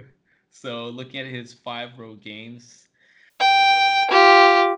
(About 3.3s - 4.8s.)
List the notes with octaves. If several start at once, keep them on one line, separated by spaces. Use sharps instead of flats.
G5
F4 G4